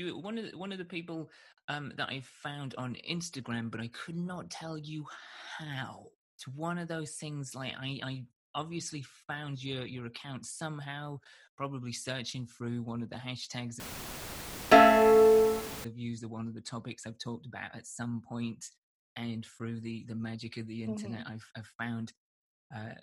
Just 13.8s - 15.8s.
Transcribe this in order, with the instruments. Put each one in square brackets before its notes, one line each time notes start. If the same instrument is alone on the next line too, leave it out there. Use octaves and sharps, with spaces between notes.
[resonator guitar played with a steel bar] A3 C#4 A4 E5 F5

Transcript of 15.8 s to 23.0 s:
I've used or one of the topics I've talked about at some point, and through the the magic of the internet, mm-hmm. I've, I've found uh,